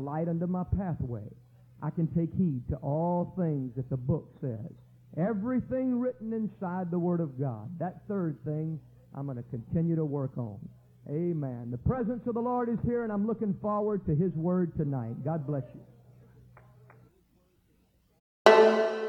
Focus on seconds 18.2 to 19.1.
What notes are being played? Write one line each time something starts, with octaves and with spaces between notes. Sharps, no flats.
A3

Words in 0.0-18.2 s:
light unto my pathway. I can take heed to all things that the book says. Everything written inside the Word of God. That third thing I'm going to continue to work on. Amen. The presence of the Lord is here, and I'm looking forward to His Word tonight. God bless you.